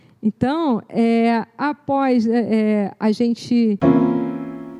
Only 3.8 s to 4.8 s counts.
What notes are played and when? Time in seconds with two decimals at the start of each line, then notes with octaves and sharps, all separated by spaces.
3.82 E3 A#3 C4 C#4 E4 F4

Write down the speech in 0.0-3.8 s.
Então, é, após é, é a gente